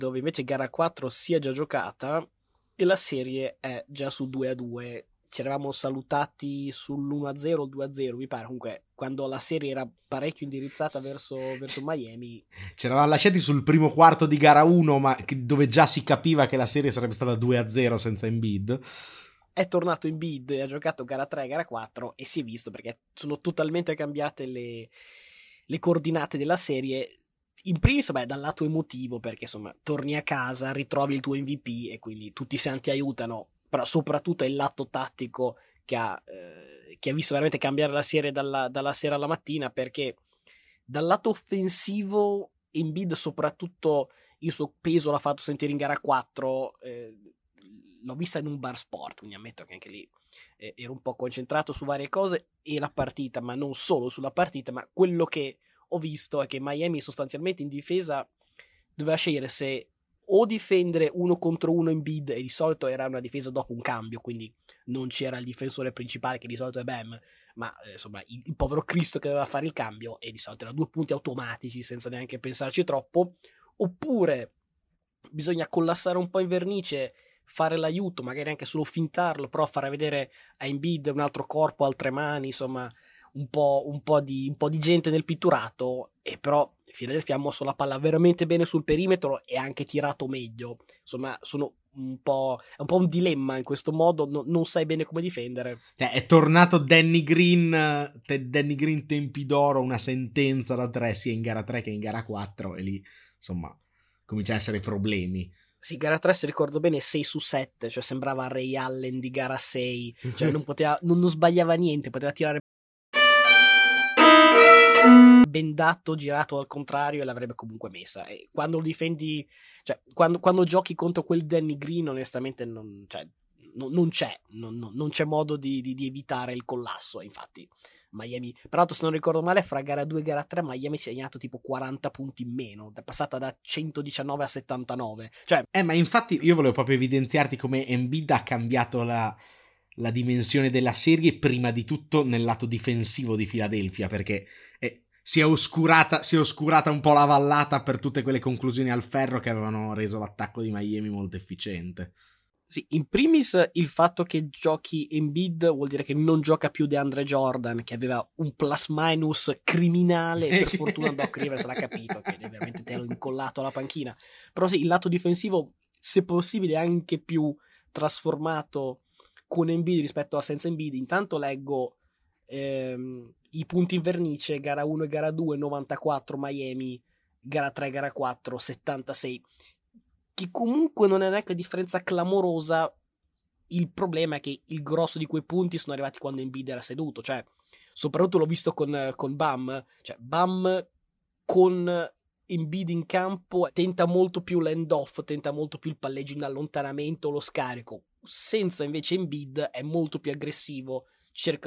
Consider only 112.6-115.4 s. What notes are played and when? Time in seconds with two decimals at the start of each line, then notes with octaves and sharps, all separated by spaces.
113.14 D5
113.46 G5
114.17 D#4 E4
114.54 A#4 E5
115.04 B3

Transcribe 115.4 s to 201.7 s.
bendatto, girato al contrario e l'avrebbe comunque messa. E quando lo difendi, cioè quando, quando giochi contro quel Danny Green onestamente non, cioè, non, non c'è, non, c'è modo di, di, di evitare il collasso, infatti. Miami. Peraltro, se non ricordo male, fra gara 2 e gara 3 Miami si è segnato tipo 40 punti in meno, è passata da 119 a 79. Cioè... Eh, ma infatti io volevo proprio evidenziarti come Embiid ha cambiato la, la dimensione della serie, prima di tutto nel lato difensivo di Philadelphia, perché eh, si, è oscurata, si è oscurata un po' la vallata per tutte quelle conclusioni al ferro che avevano reso l'attacco di Miami molto efficiente. Sì, in primis il fatto che giochi Embiid vuol dire che non gioca più DeAndre Jordan, che aveva un plus minus criminale. Per fortuna Doc Rivers l'ha capito, che ovviamente te l'ho incollato alla panchina. Però sì, il lato difensivo, se possibile, anche più trasformato con Embiid rispetto a senza Embiid. Intanto leggo ehm, i punti in vernice, gara 1 e gara 2, 94 Miami, gara 3 gara 4, 76 che comunque non è neanche una differenza clamorosa. Il problema è che il grosso di quei punti sono arrivati quando Embiid era seduto, cioè soprattutto l'ho visto con, con Bam, cioè Bam con Embiid in campo tenta molto più l'end off, tenta molto più il palleggio in allontanamento, lo scarico, senza invece Embiid è molto più aggressivo, cerca